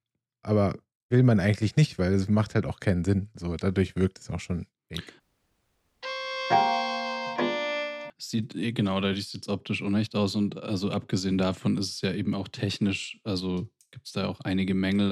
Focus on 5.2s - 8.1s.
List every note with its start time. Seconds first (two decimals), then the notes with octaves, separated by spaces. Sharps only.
6.03 C5 C#6
6.51 F3 G#3 A#3 G4 F5 G5
7.38 G#3 B3 D4 F4